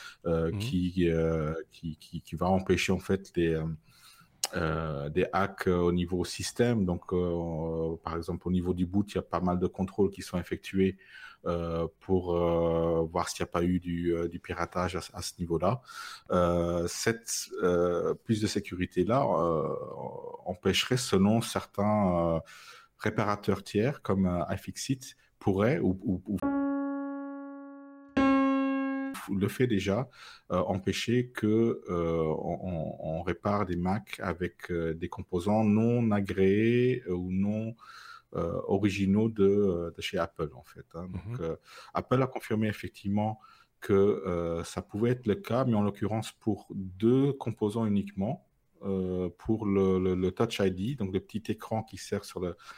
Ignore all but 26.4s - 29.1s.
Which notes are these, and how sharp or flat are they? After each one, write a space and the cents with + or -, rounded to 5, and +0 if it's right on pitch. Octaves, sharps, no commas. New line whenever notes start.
C#4 +10
C#4 -45